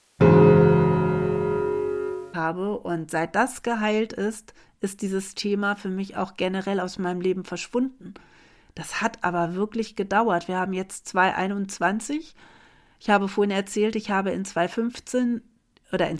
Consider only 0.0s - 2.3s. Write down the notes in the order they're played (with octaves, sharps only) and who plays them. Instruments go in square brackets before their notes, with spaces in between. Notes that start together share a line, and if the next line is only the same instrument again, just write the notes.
[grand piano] F#1 G#2 C5 [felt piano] C#3 [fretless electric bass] E3 [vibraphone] F#4